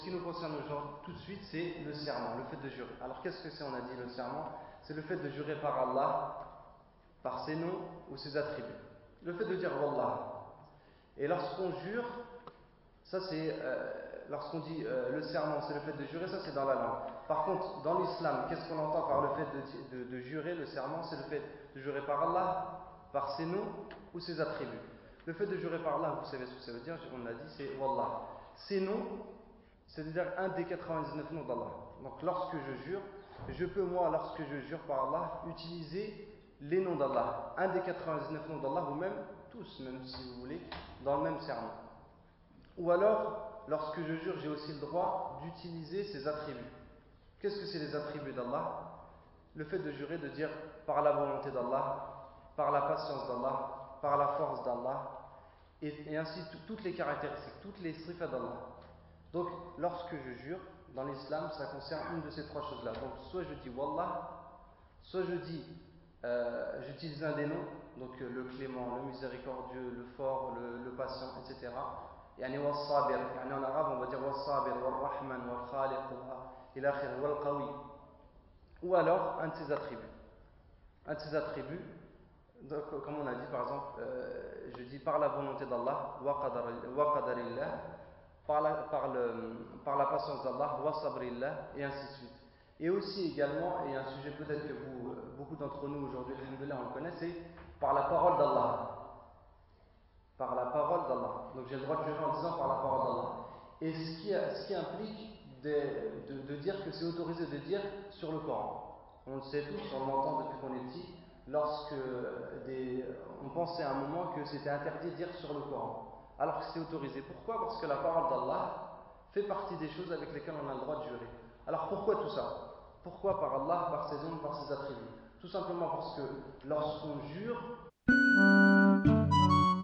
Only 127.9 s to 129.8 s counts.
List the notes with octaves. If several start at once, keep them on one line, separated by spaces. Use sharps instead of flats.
B3 C#4 F#6
G3
F#2 D3 A3 D4
F#3 B5
C#6